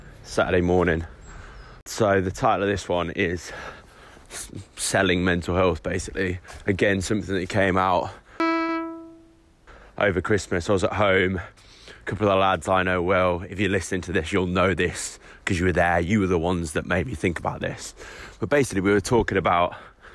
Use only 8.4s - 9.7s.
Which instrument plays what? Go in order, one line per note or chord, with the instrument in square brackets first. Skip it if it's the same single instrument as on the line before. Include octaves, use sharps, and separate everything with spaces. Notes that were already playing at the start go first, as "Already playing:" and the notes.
Already playing: [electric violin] E4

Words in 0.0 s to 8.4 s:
Saturday morning. So, the title of this one is Selling Mental Health, basically. Again, something that came out